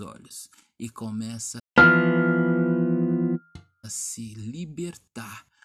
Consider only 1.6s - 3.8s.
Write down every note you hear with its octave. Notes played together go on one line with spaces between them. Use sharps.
E3 F3 B3 F6